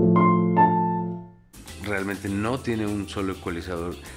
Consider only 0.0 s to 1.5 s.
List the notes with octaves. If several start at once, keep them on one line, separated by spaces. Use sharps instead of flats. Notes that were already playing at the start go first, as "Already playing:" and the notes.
Already playing: A2 F3 A3
C6
A5